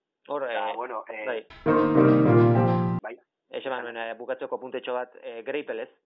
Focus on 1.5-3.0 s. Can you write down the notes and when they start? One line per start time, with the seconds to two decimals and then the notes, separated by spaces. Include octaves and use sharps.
1.66 D#3 A#3 D#4 C5
1.95 C3 D#3 G3 A#3 D#4
2.25 A#2 G3 A#3 F4
2.55 F3 C4 G4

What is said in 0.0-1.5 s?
Hor, Eta, eh, bueno, eh, bai.